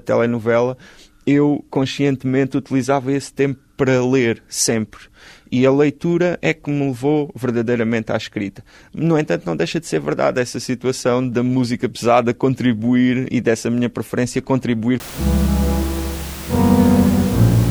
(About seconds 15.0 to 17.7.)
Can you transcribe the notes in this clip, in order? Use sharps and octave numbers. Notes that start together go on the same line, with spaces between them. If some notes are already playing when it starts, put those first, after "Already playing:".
C#2 E3 G3
F#1 E2 G3 A#3 B3
A#1 F#2 A2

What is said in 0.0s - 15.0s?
telenovela, eu conscientemente utilizava esse tempo para ler sempre. E a leitura é que me levou verdadeiramente à escrita. No entanto, não deixa de ser verdade essa situação da música pesada contribuir e dessa minha preferência contribuir